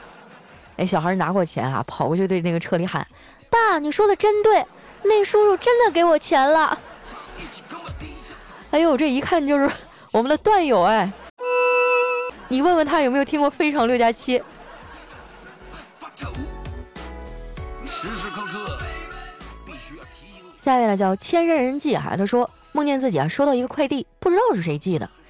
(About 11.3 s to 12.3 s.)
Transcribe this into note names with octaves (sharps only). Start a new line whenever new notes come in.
B4 E6